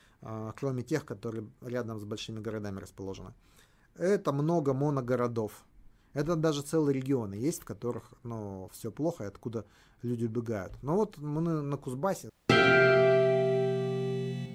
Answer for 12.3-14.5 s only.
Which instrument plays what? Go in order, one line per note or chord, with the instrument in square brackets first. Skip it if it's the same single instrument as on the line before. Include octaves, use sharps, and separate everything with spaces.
[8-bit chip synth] C3 F3 A#3 [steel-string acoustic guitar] G4 [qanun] E5 F5 G5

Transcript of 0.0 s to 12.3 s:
а, кроме тех, которые рядом с большими городами расположены. Это много моногородов. Это даже целые регионы есть, в которых ну, все плохо, и откуда люди убегают. Но вот мы на Кузбассе.